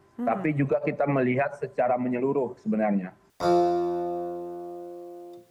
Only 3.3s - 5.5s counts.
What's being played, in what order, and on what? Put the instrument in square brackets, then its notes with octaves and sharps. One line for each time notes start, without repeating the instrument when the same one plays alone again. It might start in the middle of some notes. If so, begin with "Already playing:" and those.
[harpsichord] F2 F3